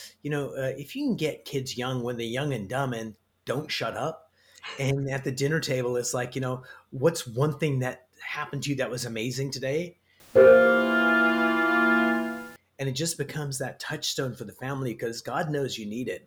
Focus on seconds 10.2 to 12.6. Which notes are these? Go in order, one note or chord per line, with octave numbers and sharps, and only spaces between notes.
E3 A#3 F4 G4 A#4 C5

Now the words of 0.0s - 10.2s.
you know, uh, if you can get kids young when they're young and dumb and don't shut up, and at the dinner table, it's like, you know, what's one thing that happened to you that was amazing today?